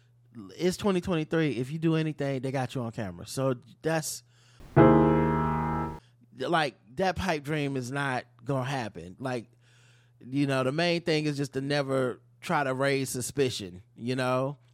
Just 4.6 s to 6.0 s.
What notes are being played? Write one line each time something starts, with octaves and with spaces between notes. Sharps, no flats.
D#2 E4 G#4 C5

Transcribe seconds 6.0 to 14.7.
like that pipe dream is not gonna happen. Like, you know, the main thing is just to never try to raise suspicion, you know?